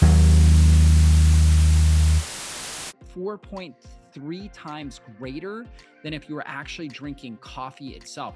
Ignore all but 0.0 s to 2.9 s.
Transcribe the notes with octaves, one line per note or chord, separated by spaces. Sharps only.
D#2 F#3